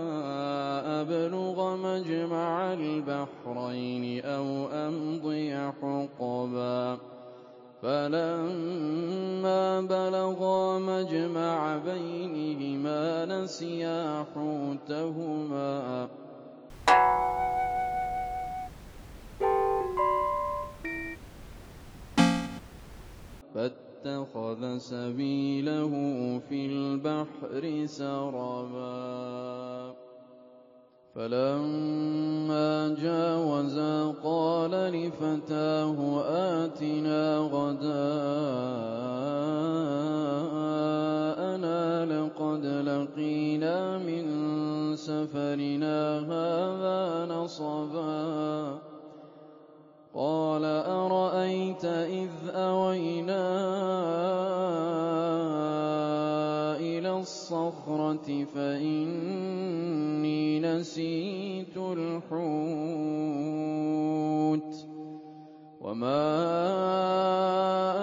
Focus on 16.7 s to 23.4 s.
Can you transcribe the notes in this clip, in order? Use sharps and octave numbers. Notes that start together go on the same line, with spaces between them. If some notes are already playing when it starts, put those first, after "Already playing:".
E3 F#3 F#5
G4 A4 B4 G5 A5 C6
F#4
D5 B5 C6
E4 A#6 D7
F3 A#3 C#4